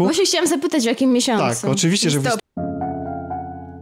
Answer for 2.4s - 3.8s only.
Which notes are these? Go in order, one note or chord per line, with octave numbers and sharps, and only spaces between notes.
F2 C#3 F3 G#3 C#4 D#5 F5
E5 F#5
F5 G5
F#5 G#5